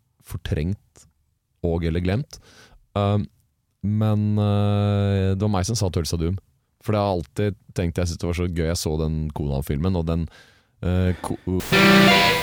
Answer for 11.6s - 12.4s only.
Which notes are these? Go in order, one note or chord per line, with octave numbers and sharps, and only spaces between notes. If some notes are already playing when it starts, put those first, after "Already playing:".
E3 G3
B4 F5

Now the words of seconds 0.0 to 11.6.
fortrengt og eller glemt. Um, men uh, det var meg som sa Tulsa Doom. For det har alltid tenkt Jeg synes det var så gøy. Jeg så den Konan-filmen, og den uh,